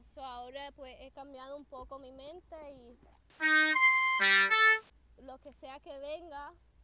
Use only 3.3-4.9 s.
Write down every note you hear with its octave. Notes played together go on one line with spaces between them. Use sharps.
D#4
C6
G3
A4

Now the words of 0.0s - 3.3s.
So ahora pues he cambiado un poco mi mente y